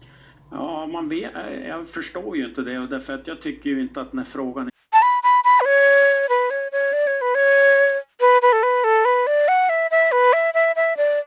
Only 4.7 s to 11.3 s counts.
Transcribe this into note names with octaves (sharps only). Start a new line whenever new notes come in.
A5
B5
B5
B5
B4
C#5
B4
C#5
C#5
D5
C#5
B4
C#5
B4
B4
A4
B4
A4
B4
D5
F#5
E5
E5
B4
E5
E5
E5
D5